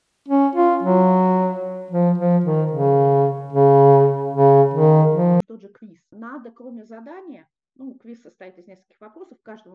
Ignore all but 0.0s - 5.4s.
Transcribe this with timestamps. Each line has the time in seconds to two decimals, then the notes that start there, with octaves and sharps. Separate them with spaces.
0.28 C#4
0.56 F4
0.83 F#3
1.91 F3
2.18 F3
2.44 D#3
2.72 C#3
3.53 C#3
4.33 C#3
4.74 D#3
5.14 F3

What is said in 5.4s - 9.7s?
в тот же квиз, надо кроме задания, ну, квиз состоит из нескольких вопросов, к каждому